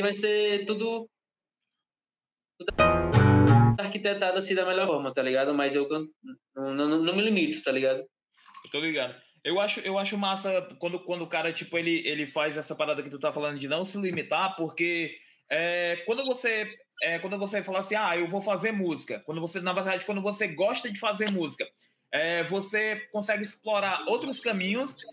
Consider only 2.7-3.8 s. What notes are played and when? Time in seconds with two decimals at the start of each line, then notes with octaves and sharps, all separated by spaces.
2.78 E2 F3 D#5
3.12 G2 B2 D3
3.47 A#2 C#3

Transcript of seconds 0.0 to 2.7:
vai ser tudo tudo